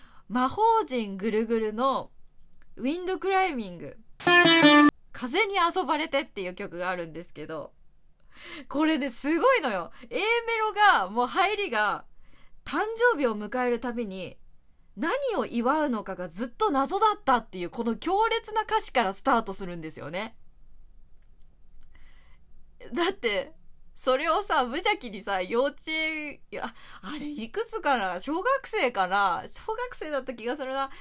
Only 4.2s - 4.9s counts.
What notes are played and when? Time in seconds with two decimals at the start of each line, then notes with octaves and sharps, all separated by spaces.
4.27 F4
4.45 E4
4.62 D4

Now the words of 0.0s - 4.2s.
魔法陣ぐるぐるの、ウィンドクライミング、